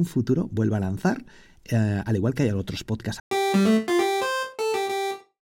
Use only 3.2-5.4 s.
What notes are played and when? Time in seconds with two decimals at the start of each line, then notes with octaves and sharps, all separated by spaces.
3.31 G4
3.54 G3
3.65 A3
3.88 F4
3.99 G4
4.22 C5
4.59 A4
4.74 G4
4.90 G4